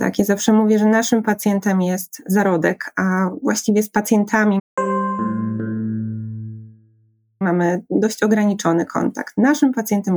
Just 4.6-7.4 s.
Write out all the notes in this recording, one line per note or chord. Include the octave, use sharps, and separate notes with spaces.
G3 C5
A2
A2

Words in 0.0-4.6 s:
tak. Ja zawsze mówię, że naszym pacjentem jest zarodek, a właściwie z pacjentami